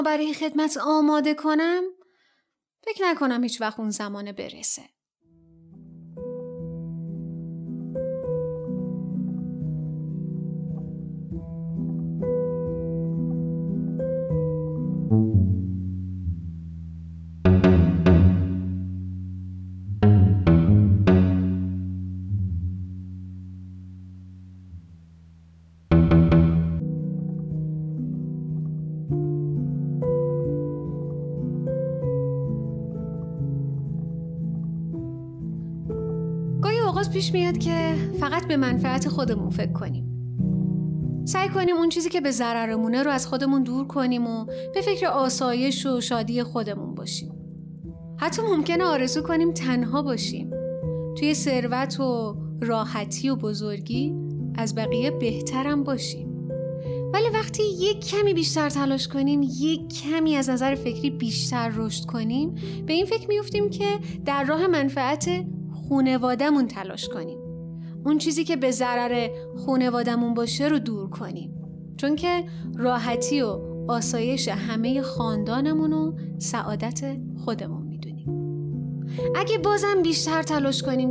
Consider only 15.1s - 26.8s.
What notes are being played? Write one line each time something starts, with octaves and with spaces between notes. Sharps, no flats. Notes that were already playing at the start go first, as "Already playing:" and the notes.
Already playing: A2
F#2
E2
F#2
F#2
E2
F#2
E2
F#2
G#2
G#2
F#2
E2
G#2
F#2
F#2
G#2
F#2
E2
F#2
E2
E2
E2
E2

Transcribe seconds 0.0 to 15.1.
برای خدمت آماده کنم فکر نکنم هیچ وقت اون زمان برسه.